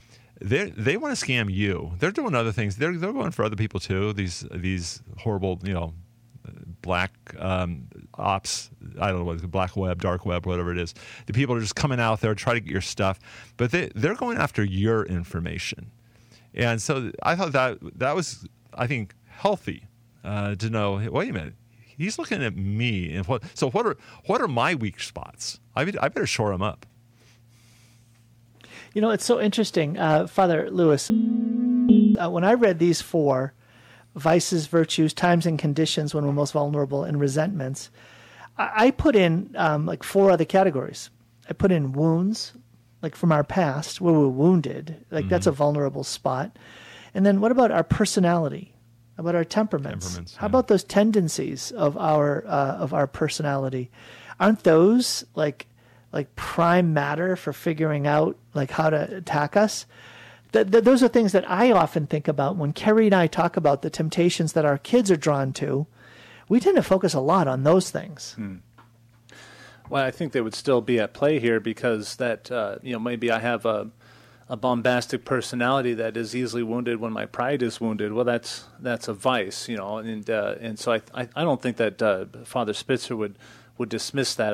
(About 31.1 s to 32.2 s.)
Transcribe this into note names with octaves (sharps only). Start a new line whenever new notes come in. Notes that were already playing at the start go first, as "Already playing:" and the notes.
Already playing: A3 B3
G#3 A#3